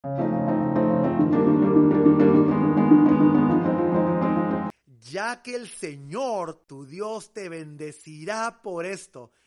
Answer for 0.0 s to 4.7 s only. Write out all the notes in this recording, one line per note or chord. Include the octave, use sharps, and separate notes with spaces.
C#3
F3 A3 C4 D#4
C#3
F3 A3 C4 D#4
C#3
F3 A3 C4 D#4
C#3
F3 A3 C4 D#4
D#3
G3 A#3 D4
D#3
G3 A#3 D4
D#3
G3 A#3 D4
D#3
G3 A#3 D4
D#3
G#3 B3
D#3
G#3 B3
D#3
G#3 B3
D#3
G#3 B3
F3
G#3 C4 D#4
F3
G#3 C4 D#4
F3
G#3 C4 D#4
F3
G#3 C4 D#4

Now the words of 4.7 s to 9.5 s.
ya que el Señor, tu Dios, te bendecirá por esto